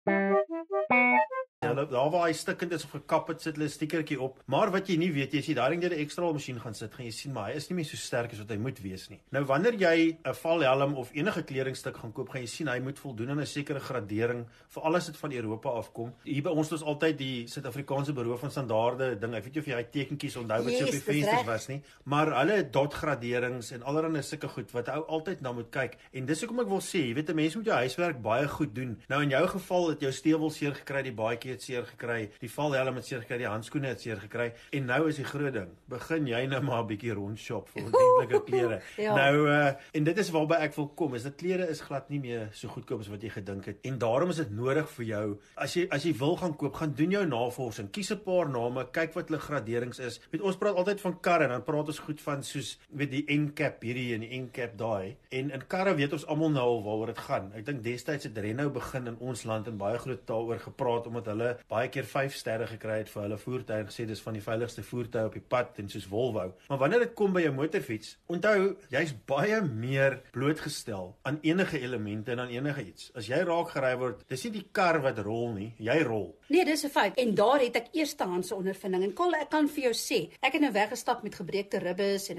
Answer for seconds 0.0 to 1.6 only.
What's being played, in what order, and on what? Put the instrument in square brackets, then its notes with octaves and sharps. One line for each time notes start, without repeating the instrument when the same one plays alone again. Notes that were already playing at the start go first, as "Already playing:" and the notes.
[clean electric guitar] G3 [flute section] E4
[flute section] G4 D#5
E4
G4 D#5
[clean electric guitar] B3 [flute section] C5
[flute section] D#5 A5
C5